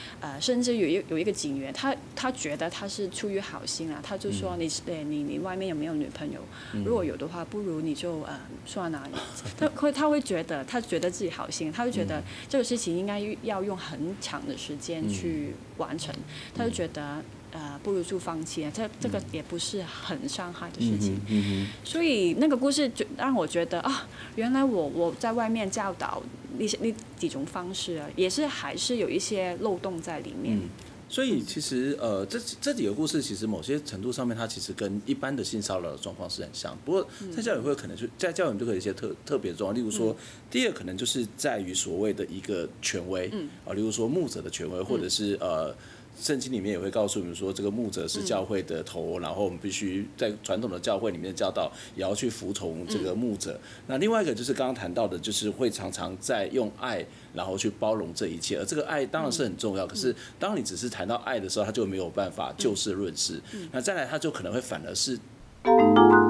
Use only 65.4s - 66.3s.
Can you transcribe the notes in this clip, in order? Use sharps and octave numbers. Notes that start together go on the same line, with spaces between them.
B3 G4 A4 F5 A#5
G#2 A3 D#4
F4 G#4 F#5 G#5 A#5 D6
A#5 C6 D#6 F#6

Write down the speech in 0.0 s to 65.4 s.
呃甚至有一有一个警员，他他觉得他是出于好心啊，他就说你对、嗯、你你外面有没有女朋友？嗯、如果有的话，不如你就呃算哪里？他会他会觉得他觉得自己好心，他会觉得这个事情应该要用很长的时间去完成，嗯、他就觉得。呃，不如就放弃啊！这这个也不是很伤害的事情，嗯嗯嗯、所以那个故事就让我觉得啊，原来我我在外面教导那些那几种方式啊，也是还是有一些漏洞在里面。嗯、所以其实呃，这这几个故事其实某些程度上面，它其实跟一般的性骚扰的状况是很像。不过在教委会可能就在教委会就会有一些特特别的状况，例如说，嗯、第二可能就是在于所谓的一个权威，嗯啊，例如说牧者的权威，或者是呃。圣经里面也会告诉我们说，这个牧者是教会的头，嗯、然后我们必须在传统的教会里面教导，也要去服从这个牧者。嗯、那另外一个就是刚刚谈到的，就是会常常在用爱，然后去包容这一切。而这个爱当然是很重要，嗯、可是当你只是谈到爱的时候，他就没有办法就事论事。嗯、那再来，他就可能会反而是。